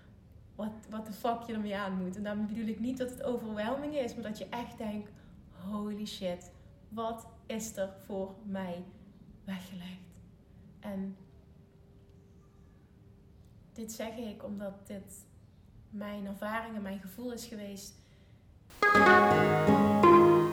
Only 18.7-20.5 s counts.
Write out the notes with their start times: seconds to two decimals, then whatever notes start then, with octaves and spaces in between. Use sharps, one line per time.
18.82 G#4
18.95 G#3 C#4 G#4
19.06 F#4
19.31 D#3
19.67 G#3 C#4
20.03 D#3 F4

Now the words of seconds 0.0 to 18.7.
wat, wat de fuck je ermee aan moet. En daarmee bedoel ik niet dat het overwhelming is, maar dat je echt denkt: holy shit, wat is er voor mij weggelegd? En dit zeg ik omdat dit mijn ervaring en mijn gevoel is geweest.